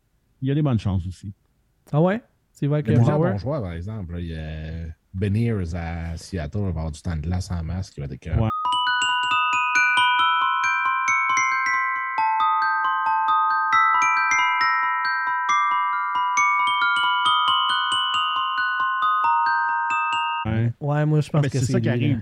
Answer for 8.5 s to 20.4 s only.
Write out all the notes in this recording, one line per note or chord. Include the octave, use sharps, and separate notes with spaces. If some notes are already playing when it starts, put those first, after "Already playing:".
Already playing: D#6
B5
F#7
F#6
F7
B5
F7
D#6 E7
B5 D#7
F#6 D7
B5 G7
E6 G7
C6
G6 D7
C6
E6 C#7
C6
C7
G6
B6
C6
C6
A5
D#6
G6
C6
A5
D#6
G6
E6 B6
B5
D7
G6
C7
B5
E6 A#6
B5
G6
B5
D6 C7
B5
F6
B5
D6 C#7
B5
G7
F6
F#7
B5
D#6 G7
C6 F#7
F#6 G7
C6 F#7
D#6 F7
C6
F#6
C6
D#6
A#5
G6
A#5
D#6 E7
A#5 F7